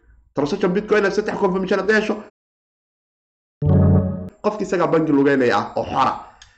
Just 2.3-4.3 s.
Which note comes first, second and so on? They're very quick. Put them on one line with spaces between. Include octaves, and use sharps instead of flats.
D3 F#2 F#3 G#3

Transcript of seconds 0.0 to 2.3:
transaction bitcoin saddex confirmation hadda hesho